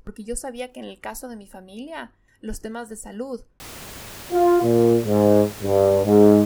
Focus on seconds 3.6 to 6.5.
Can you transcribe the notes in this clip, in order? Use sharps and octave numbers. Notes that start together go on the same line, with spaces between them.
F4
A#2
G#2
G2
G#2